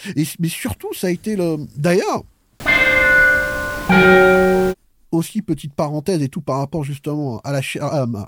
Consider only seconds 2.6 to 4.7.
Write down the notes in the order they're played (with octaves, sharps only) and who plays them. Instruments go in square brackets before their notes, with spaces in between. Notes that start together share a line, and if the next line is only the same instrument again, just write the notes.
[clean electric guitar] D4 C5
[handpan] F#3 [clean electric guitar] A#4 G5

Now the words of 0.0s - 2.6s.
mais surtout, ça a été le. D'ailleurs,